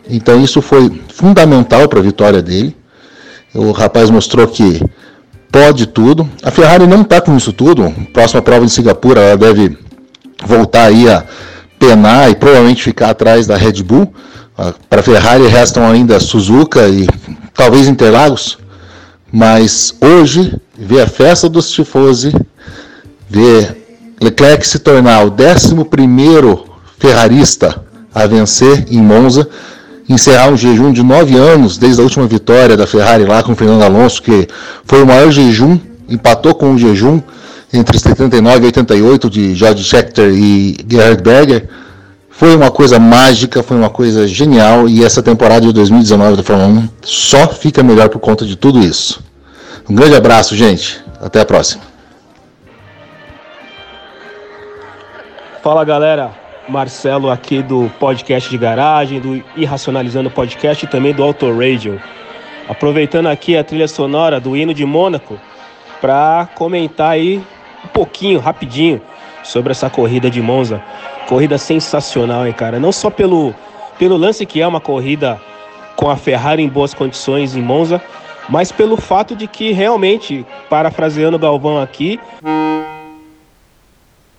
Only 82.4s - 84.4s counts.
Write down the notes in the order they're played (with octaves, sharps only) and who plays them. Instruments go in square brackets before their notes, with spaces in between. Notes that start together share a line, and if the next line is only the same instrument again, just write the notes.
[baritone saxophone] D#3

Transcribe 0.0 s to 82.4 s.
Então, isso foi fundamental para a vitória dele. O rapaz mostrou que pode tudo. A Ferrari não está com isso tudo. Próxima prova de Singapura, ela deve voltar aí a penar e provavelmente ficar atrás da Red Bull. Ah, para a Ferrari restam ainda Suzuka e talvez Interlagos. Mas hoje, ver a festa dos Tifosi, ver Leclerc se tornar o 11 ferrarista a vencer em Monza, encerrar um jejum de nove anos, desde a última vitória da Ferrari lá com o Fernando Alonso, que foi o maior jejum, empatou com o jejum entre 79 e 88 de George Scheckter e Gerhard Berger. Foi uma coisa mágica, foi uma coisa genial e essa temporada de 2019 da Fórmula 1 só fica melhor por conta de tudo isso. Um grande abraço, gente. Até a próxima. Fala galera, Marcelo aqui do podcast de garagem, do Irracionalizando Podcast e também do Auto Radio. Aproveitando aqui a trilha sonora do hino de Mônaco para comentar aí um pouquinho, rapidinho, sobre essa corrida de Monza. Corrida sensacional, hein, cara? Não só pelo, pelo lance que é uma corrida com a Ferrari em boas condições em Monza, mas pelo fato de que realmente, parafraseando Galvão aqui,